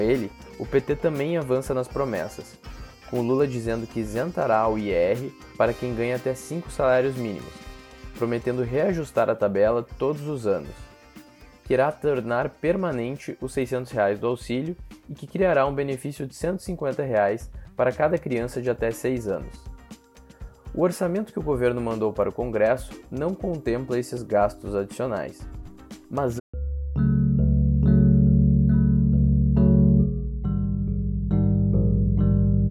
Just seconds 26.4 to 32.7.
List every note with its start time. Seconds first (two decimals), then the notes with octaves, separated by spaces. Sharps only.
26.54 C#2
26.96 C#3 F#3 A3
27.39 C#2
27.83 C#3 F#3 A3
28.27 C#2
28.69 C#3 F#3 A3
29.13 C#2
29.57 C#3 F#3 A3
30.00 A#1
30.44 G#2 D#3 G3
30.87 A#1
31.31 G#2 D#3 G3
31.73 A#1
32.17 G#2 D#3 G3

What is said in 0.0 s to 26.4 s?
ele, o PT também avança nas promessas, com Lula dizendo que isentará o IR para quem ganha até 5 salários mínimos, prometendo reajustar a tabela todos os anos, que irá tornar permanente os 600 reais do auxílio e que criará um benefício de 150 reais para cada criança de até 6 anos. O orçamento que o governo mandou para o Congresso não contempla esses gastos adicionais, mas